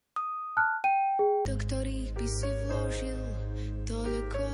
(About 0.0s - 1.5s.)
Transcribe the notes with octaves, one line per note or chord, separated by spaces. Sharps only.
D#6
A5 F6 F#6
G5 D#7
G#4